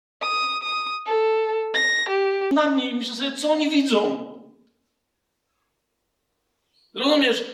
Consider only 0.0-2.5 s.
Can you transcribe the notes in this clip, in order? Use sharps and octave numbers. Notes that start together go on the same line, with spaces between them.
D#6
D#6
A4
A#6
G4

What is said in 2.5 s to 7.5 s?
na mnie i myślę sobie, co oni widzą? Rozumiesz,